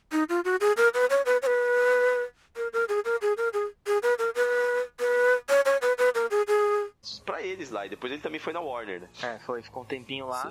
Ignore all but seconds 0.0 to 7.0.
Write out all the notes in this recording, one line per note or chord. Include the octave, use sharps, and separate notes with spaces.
D#4
F4
F#4
G#4
A#4
B4
C#5
B4
C#5
B4
A#4
A#4
G#4
A#4
G#4
A#4
G#4
G#4
B4
A#4
B4
B4
C#5
C#5
B4
B4
A#4
G#4
G#4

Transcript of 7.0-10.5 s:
pra eles lá. E depois ele também foi na Warner, né? É, foi, ficou um tempinho lá.